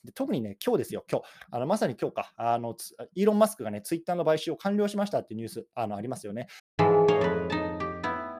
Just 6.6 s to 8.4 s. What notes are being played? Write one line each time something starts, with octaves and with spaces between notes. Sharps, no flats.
G#2 E3 F3 G#3
A#4 C5 C#5 D#5 F5
F2 B4
D#4 A5
G4
B3 E4